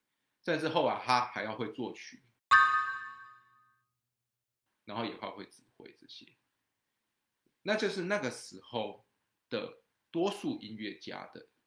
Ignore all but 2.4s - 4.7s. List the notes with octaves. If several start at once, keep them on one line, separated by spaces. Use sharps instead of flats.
C#6 D#6 G6 A6